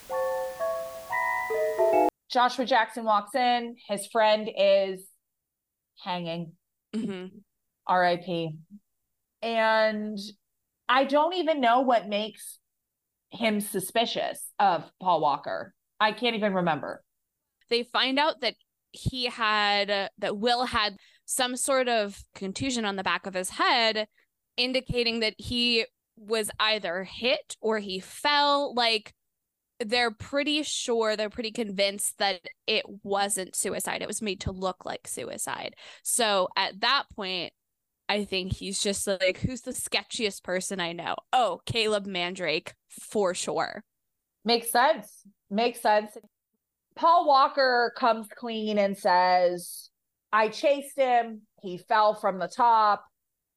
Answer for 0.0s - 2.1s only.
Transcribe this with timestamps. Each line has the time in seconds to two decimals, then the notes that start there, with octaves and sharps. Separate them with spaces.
0.09 C5 F#5 A5 C#6 A6
0.60 E5 C#6 G#6
1.10 F#5 A#5 B5 A#6 B6
1.50 A4 D#5
1.78 F#4 G#4 E5 A5
1.93 D#4 B4 F5 G#5 C#7 E7